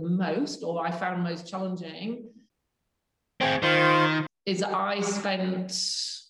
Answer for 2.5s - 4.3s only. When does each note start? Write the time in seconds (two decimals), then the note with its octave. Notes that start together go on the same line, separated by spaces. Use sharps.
3.41 C4 G#4 G5
3.63 D#3 F4 C5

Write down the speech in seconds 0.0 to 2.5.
most or I found most challenging,